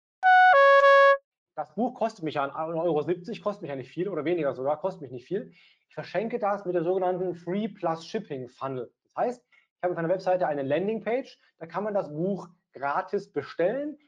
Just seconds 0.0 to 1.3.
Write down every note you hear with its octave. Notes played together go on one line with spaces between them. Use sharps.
F#5
C#5
C#5